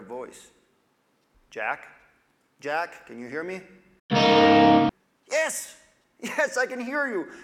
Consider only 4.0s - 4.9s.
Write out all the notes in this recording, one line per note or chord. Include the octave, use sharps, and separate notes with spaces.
C#2 A#3 D#4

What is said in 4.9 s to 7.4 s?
Yes! Yes, I can hear you.